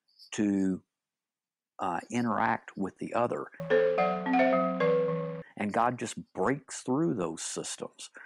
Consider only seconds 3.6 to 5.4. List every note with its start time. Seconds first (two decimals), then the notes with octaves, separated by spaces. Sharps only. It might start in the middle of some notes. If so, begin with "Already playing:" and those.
Already playing: E3
3.70 B3 A4 C5
3.98 F#3 D5 F#5
4.26 C4
4.33 F#5
4.39 C5 E5
4.53 F#3
4.80 E3 B4 D5
5.08 E3